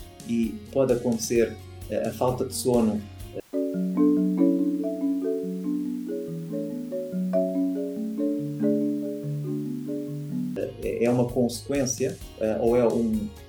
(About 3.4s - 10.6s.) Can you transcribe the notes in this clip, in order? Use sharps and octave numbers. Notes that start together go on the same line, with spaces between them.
C#4 F#4 A4 D5
F#3
B3 D4 A4
F#3
C#4 E4 A4 C#5
D4
A4 E5
C#4
F#4 A4 E5
F#3
B3 D4
B3
E4 G#4 C#5
E3
A3 D4 A4 C#5
B3
F#4 C#5
F#3
C#4 F#4 C#5 E5
C#4
G#4 D5
A3
D4 A4 C#5
D3
A3 D4 G#4 D5
D4
G#4 D5
D3
A3 D4 F#4
B3
D4 G#4 D5
D3
F#3 B3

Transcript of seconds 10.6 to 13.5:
é uma consequência eh, ou é um